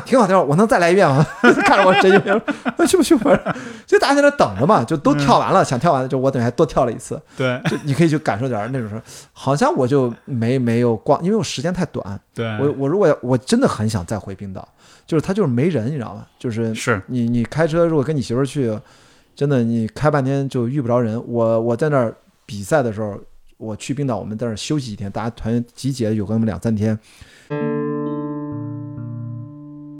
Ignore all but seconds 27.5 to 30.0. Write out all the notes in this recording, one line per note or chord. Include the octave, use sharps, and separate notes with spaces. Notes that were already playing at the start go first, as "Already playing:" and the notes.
Already playing: D3 D#3
A#3
D#4
A#2
A#2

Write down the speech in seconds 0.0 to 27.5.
挺好，挺好。我能再来一遍吗？看着我神经病，去不去？反正就大家在那等着嘛，就都跳完了，想跳完就我等于还多跳了一次。对就你可以去感受点儿那种好像我就没没有逛，因为我时间太短。对，我我如果我真的很想再回冰岛，就是他就是没人，你知道吗？就是是你你开车如果跟你媳妇儿去，真的你开半天就遇不着人。我我在那儿比赛的时候，我去冰岛，我们在那儿休息几天，大家团集结有个那么两三天。